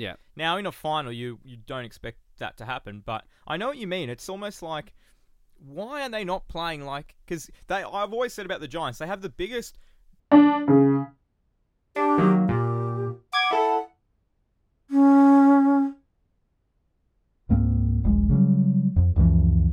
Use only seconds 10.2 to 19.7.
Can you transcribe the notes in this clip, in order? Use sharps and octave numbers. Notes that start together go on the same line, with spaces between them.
D4
C#3
D4 G4
D#3 F#3 A#3
A#2 G4
F#5 D6 G#6
E4 A4
C#4
C#2 G#2 A#3 C4
D#1 A#1 G#3
C#3 F#3 G3
F2
C#2 F#2 E3 F3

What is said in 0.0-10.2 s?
Yeah, Now in a final, you you don't expect that to happen, but I know what you mean. It's almost like why are they not playing like? Because they, I've always said about the Giants, they have the biggest